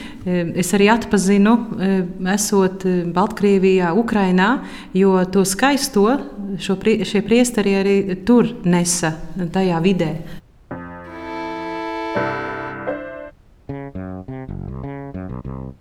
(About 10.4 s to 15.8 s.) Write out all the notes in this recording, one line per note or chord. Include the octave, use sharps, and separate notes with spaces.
F2
E4 A4
C2 G2 D5
D4 C5 E5
C#3
F#2
C3
F#1
C2
C#3
F#2
B1
C2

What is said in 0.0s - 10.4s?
es arī atpazinu, esot Baltkrievijā, Ukrainā, jo to skaisto prie, šie priesteri arī tur nesa tajā vidē.